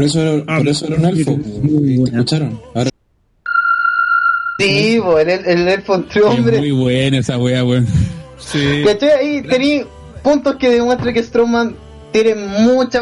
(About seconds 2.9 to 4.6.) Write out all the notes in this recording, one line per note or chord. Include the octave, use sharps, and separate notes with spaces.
F6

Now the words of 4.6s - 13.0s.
Sí, el, el elfo entre Es hombres. muy buena esa wea, weón. Sí. ¿Cachai? Ahí tení puntos que demuestran que Strowman tiene mucha